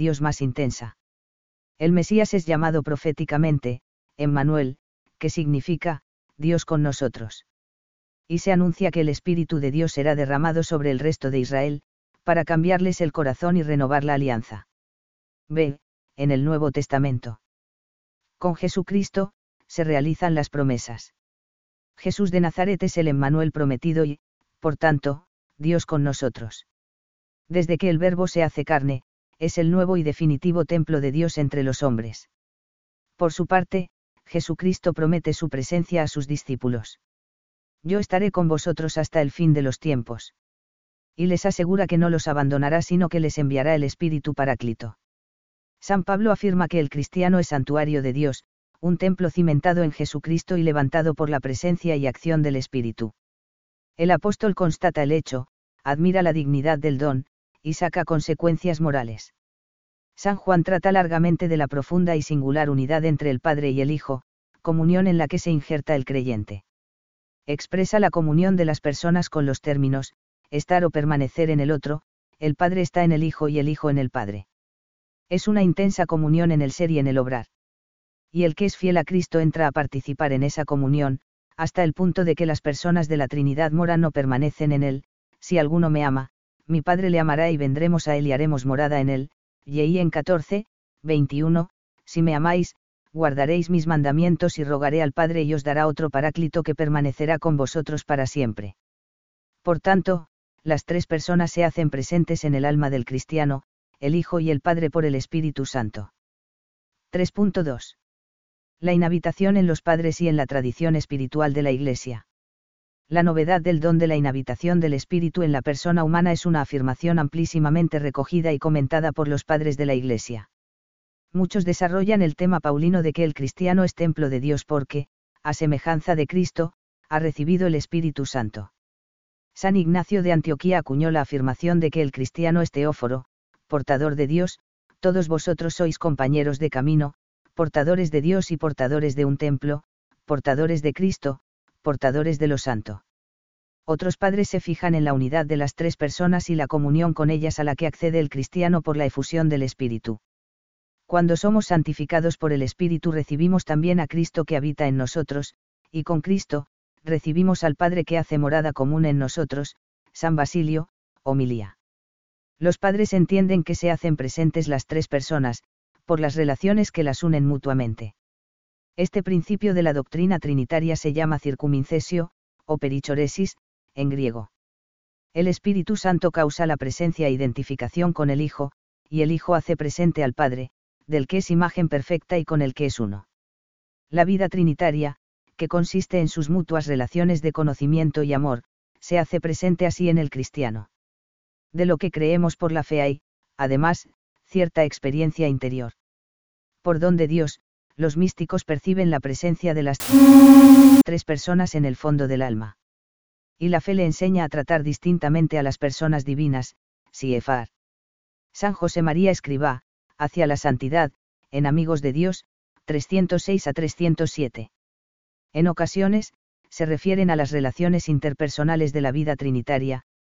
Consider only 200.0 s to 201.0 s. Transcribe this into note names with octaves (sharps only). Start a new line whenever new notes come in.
C4 C#4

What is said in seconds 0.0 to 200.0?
Dios más intensa. El Mesías es llamado proféticamente, Emmanuel, que significa, Dios con nosotros. Y se anuncia que el Espíritu de Dios será derramado sobre el resto de Israel, para cambiarles el corazón y renovar la alianza. B. En el Nuevo Testamento. Con Jesucristo, se realizan las promesas. Jesús de Nazaret es el Emmanuel prometido y, por tanto, Dios con nosotros. Desde que el Verbo se hace carne, es el nuevo y definitivo templo de Dios entre los hombres. Por su parte, Jesucristo promete su presencia a sus discípulos. Yo estaré con vosotros hasta el fin de los tiempos. Y les asegura que no los abandonará sino que les enviará el Espíritu Paráclito. San Pablo afirma que el cristiano es santuario de Dios, un templo cimentado en Jesucristo y levantado por la presencia y acción del Espíritu. El apóstol constata el hecho, admira la dignidad del don, y saca consecuencias morales. San Juan trata largamente de la profunda y singular unidad entre el Padre y el Hijo, comunión en la que se injerta el creyente. Expresa la comunión de las personas con los términos, estar o permanecer en el otro, el Padre está en el Hijo y el Hijo en el Padre. Es una intensa comunión en el ser y en el obrar. Y el que es fiel a Cristo entra a participar en esa comunión, hasta el punto de que las personas de la Trinidad moran o permanecen en él, si alguno me ama, mi Padre le amará y vendremos a él y haremos morada en él, y en 14, 21, si me amáis, guardaréis mis mandamientos y rogaré al Padre y os dará otro paráclito que permanecerá con vosotros para siempre. Por tanto, las tres personas se hacen presentes en el alma del cristiano, el Hijo y el Padre por el Espíritu Santo. 3.2. La inhabitación en los padres y en la tradición espiritual de la Iglesia. La novedad del don de la inhabitación del espíritu en la persona humana es una afirmación amplísimamente recogida y comentada por los padres de la Iglesia. Muchos desarrollan el tema paulino de que el cristiano es templo de Dios porque, a semejanza de Cristo, ha recibido el Espíritu Santo. San Ignacio de Antioquía acuñó la afirmación de que el cristiano es teóforo, portador de Dios, todos vosotros sois compañeros de camino, portadores de Dios y portadores de un templo, portadores de Cristo, portadores de lo santo. Otros padres se fijan en la unidad de las tres personas y la comunión con ellas a la que accede el cristiano por la efusión del Espíritu. Cuando somos santificados por el Espíritu recibimos también a Cristo que habita en nosotros, y con Cristo, recibimos al Padre que hace morada común en nosotros, San Basilio, homilía. Los padres entienden que se hacen presentes las tres personas, por las relaciones que las unen mutuamente. Este principio de la doctrina trinitaria se llama circumincesio, o perichoresis, en griego. El Espíritu Santo causa la presencia e identificación con el Hijo, y el Hijo hace presente al Padre, del que es imagen perfecta y con el que es uno. La vida trinitaria, que consiste en sus mutuas relaciones de conocimiento y amor, se hace presente así en el cristiano. De lo que creemos por la fe hay, además, cierta experiencia interior. Por donde Dios, los místicos perciben la presencia de las